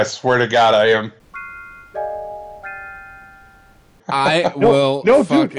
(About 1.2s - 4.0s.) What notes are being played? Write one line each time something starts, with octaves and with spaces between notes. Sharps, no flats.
C#6 F6 F#6 C7 D#7
G4 A4 D5 D#5 F5 G#5
G5 F6 G6 A6 C7 D#7